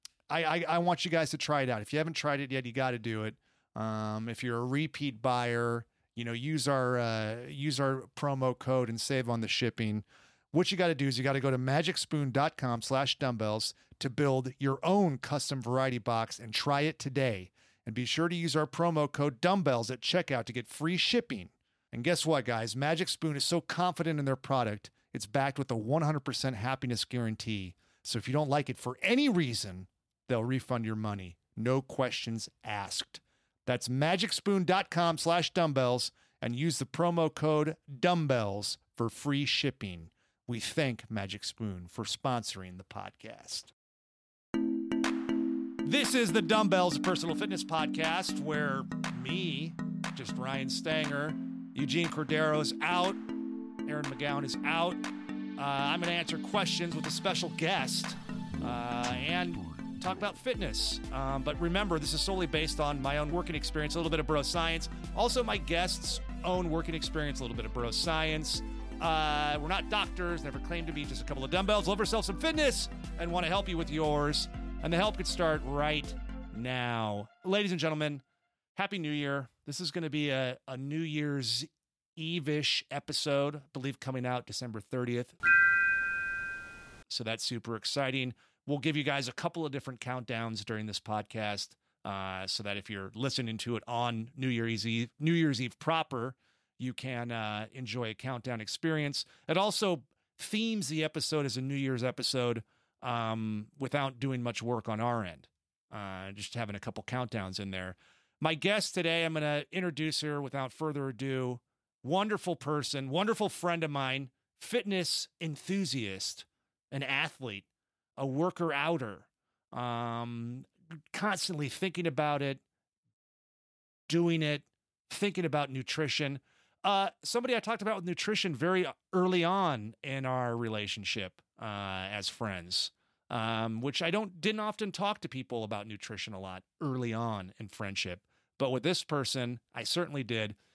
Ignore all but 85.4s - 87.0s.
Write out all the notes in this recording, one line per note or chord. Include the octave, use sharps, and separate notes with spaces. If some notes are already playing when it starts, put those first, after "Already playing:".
F6 G6 B6 D#7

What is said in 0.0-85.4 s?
I, I, I want you guys to try it out. If you haven't tried it yet, you got to do it. Um, if you're a repeat buyer, you know, use our uh, use our promo code and save on the shipping. What you got to do is you got to go to magicspoon.com slash dumbbells to build your own custom variety box and try it today. And be sure to use our promo code dumbbells at checkout to get free shipping. And guess what, guys? Magic Spoon is so confident in their product, it's backed with a 100% happiness guarantee. So if you don't like it for any reason, they'll refund your money. No questions asked. That's magicspoon.com slash dumbbells and use the promo code dumbbells for free shipping. We thank Magic Spoon for sponsoring the podcast. This is the Dumbbells Personal Fitness Podcast where me, just Ryan Stanger, Eugene Cordero's out, Aaron McGowan is out. Uh, I'm going to answer questions with a special guest uh, and talk about fitness. Um, but remember, this is solely based on my own working experience, a little bit of bro science, also my guests' own working experience, a little bit of bro science. Uh, we're not doctors, never claimed to be just a couple of dumbbells. Love ourselves some fitness and want to help you with yours. And the help could start right now. Ladies and gentlemen, Happy New Year. This is going to be a, a New Year's Eve ish episode, I believe coming out December 30th.